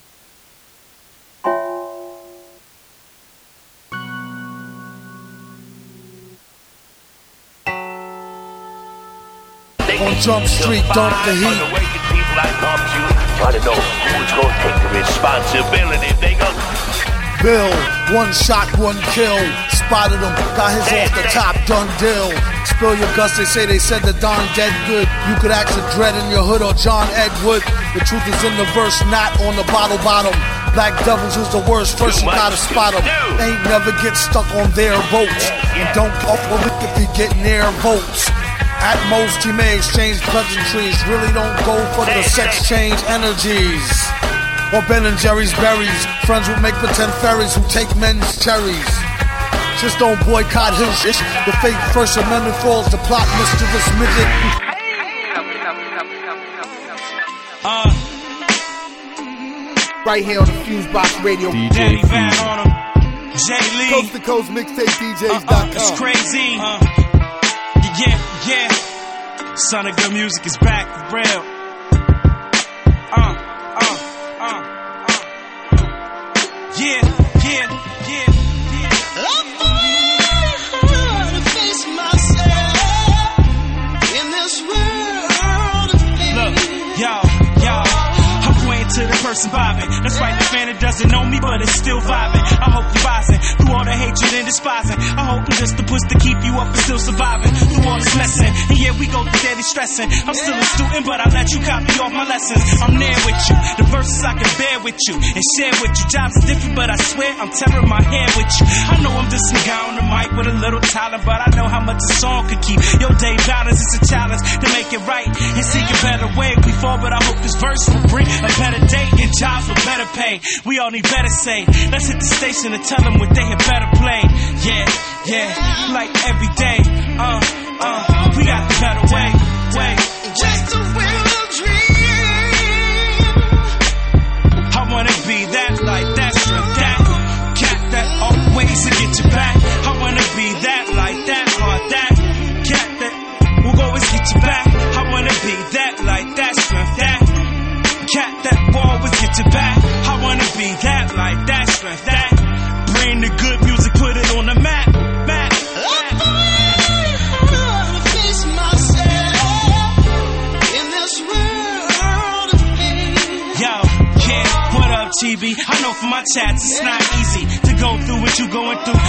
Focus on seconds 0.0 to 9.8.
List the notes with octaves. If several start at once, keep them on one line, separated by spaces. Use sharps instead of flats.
F4 C#5 E5 G5 G#5 C6
B2 F#3 G3 C#6 F#6
F#3 A4 G5 B6 E7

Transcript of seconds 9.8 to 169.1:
On Jump Street, dump the heat. Trying to know who's gonna take the responsibility they Bill, one shot, one kill. Spotted him, got his off the top, done deal. Spill your guts, they say they said the Don dead good. You could ask a dread in your hood or John Edward. The truth is in the verse, not on the bottle bottom. Black Devils is the worst, first you gotta spot them. They ain't never get stuck on their votes. And don't off a lick if you get near votes. At most, he may exchange pleasantries. Really don't go for the sex change energies. Or Ben and Jerry's berries. Friends who make pretend fairies who take men's cherries. Just don't boycott his shit. The fake First Amendment falls to plot mischievous midget. Right here on the Fusebox Radio. DJ Fuse. Jay Lee. Coast to coast mixtape Uh, it's DJs.com. crazy. yeah, yeah. Son of good music is back for real. Uh, uh, uh, uh. Yeah, yeah, To person vibing. That's right, the fan that doesn't know me, but it's still vibing. I hope you're rising through all the hatred and despising. I hope I'm just the push to keep you up and still surviving through all this messing. And yeah, we go through daily stressing. I'm still a student, but I let you copy all my lessons. I'm there with you. The verses I can bear with you and share with you. Jobs are different, but I swear I'm tearing my hair with you. I know I'm just some guy on the mic with a little talent, but I know how much a song could keep. Your day balance is a challenge to make it right and seek a better way. We fall, but I hope this verse will bring a better day and jobs with better pay. We all need better say. Let's hit the station and tell them what they had better play. Yeah, yeah, like every day. Uh, uh, we got the better way, way. Just a real my chats it's not easy go through what you going through.